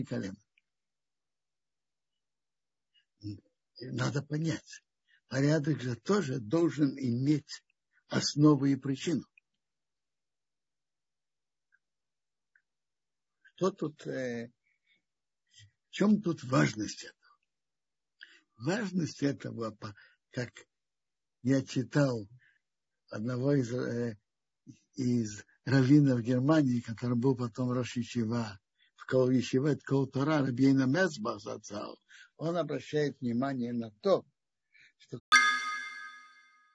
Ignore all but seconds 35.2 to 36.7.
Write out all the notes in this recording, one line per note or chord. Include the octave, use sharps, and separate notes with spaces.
D#6 G6 G#6 C7